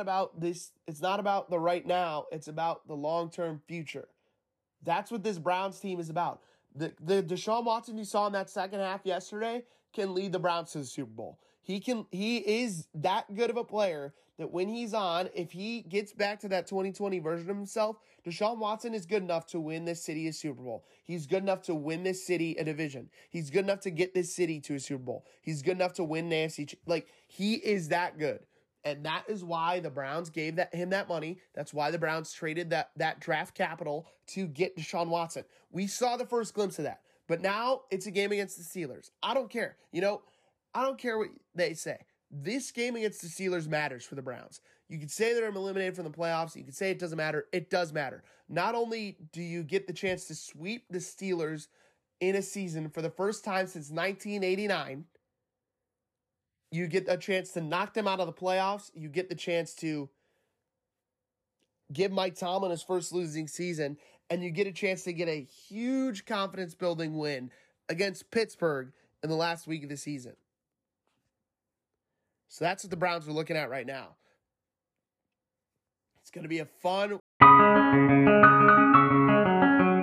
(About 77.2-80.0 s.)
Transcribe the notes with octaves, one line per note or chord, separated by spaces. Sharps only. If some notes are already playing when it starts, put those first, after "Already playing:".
C#3 B5 D#6
G#3
C#4
C#3
C#3
G#3
C#3 D#6 F#6
G#3
D#6 F#6
C#4
C#3 C#6 E6
C#3
G#3
F#3
C#4
F#3